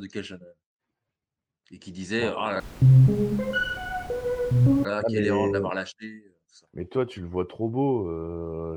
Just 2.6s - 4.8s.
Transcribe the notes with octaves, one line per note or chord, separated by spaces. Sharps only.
C3
G#3
C5
F#6
F#5
B4
B2
C#4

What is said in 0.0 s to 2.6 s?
de Kel Shannon. Et qui disait, Ouais. oh là